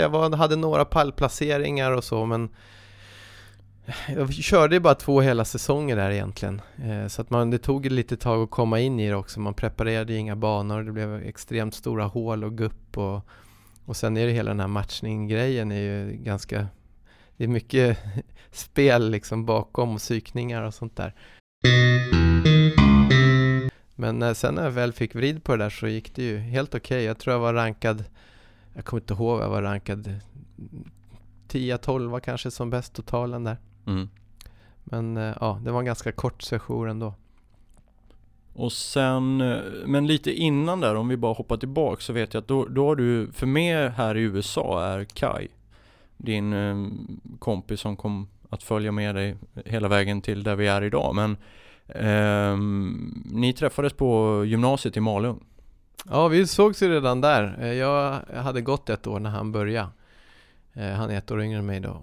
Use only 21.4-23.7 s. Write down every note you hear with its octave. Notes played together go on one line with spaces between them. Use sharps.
B2
E2
D#3
C#2
C3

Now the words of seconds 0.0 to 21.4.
Jag var, hade några pallplaceringar och så men jag körde ju bara två hela säsonger där egentligen. Eh, så att man, det tog lite tag att komma in i det också. Man preparerade ju inga banor. Det blev extremt stora hål och gupp och och sen är det hela den här matchning-grejen är ju ganska Det är mycket spel liksom bakom och psykningar och sånt där